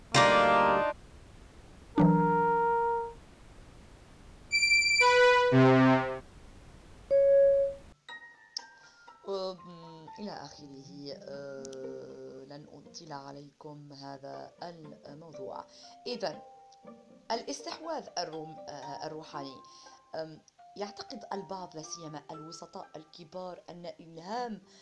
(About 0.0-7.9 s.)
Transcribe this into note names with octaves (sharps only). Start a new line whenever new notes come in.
D2 G3 A#3 D4 D#4 F4 G4
E3 F#3 D4 A#4
D7
B4
C3
C#5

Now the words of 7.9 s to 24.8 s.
إلى آخره. أه، لن أطيل عليكم هذا الموضوع. إذا الاستحواذ الروحاني. يعتقد البعض لا سيما الوسطاء الكبار أن إلهام